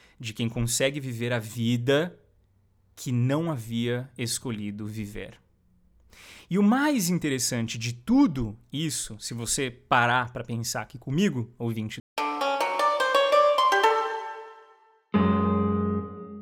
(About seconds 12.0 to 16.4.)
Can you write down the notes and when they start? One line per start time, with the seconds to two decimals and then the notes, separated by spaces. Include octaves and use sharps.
12.18 D3
12.41 C#4
12.60 F#3
12.79 D5
13.00 C5
13.15 C#5
13.32 D5
13.58 C6
13.72 G4
13.83 A4
15.14 F#2 G#3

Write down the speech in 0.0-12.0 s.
de quem consegue viver a vida que não havia escolhido viver. E o mais interessante de tudo isso, se você parar para pensar aqui comigo, ouvinte